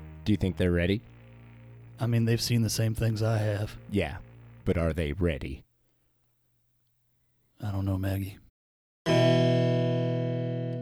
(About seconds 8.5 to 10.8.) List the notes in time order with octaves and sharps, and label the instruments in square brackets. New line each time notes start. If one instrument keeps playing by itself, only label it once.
[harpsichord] B2 E3